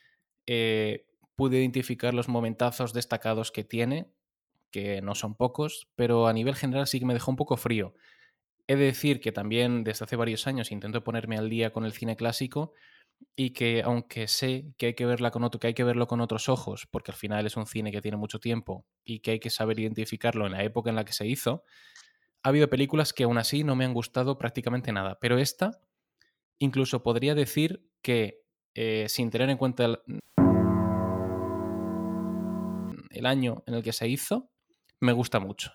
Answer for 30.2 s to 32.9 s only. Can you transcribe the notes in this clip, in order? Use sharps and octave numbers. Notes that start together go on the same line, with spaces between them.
F#2 A2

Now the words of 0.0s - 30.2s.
Eh, pude identificar los momentazos destacados que tiene, que no son pocos, pero a nivel general sí que me dejó un poco frío. He de decir que también desde hace varios años intento ponerme al día con el cine clásico y que aunque sé que hay que verla con otro, que hay que verlo con otros ojos, porque al final es un cine que tiene mucho tiempo y que hay que saber identificarlo en la época en la que se hizo, ha habido películas que aún así no me han gustado prácticamente nada, pero esta incluso podría decir que eh, sin tener en cuenta